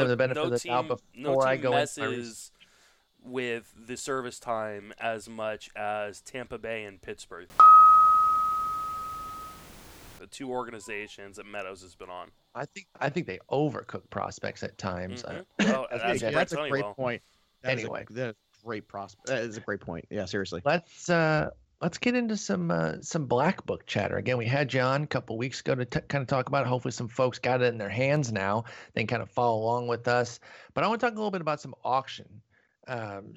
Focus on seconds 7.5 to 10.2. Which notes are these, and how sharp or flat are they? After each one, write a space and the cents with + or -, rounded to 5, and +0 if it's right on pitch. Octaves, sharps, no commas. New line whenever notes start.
D#6 +30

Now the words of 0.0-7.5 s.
them the benefit no of the team, doubt before no I go messes with the service time as much as Tampa Bay and Pittsburgh,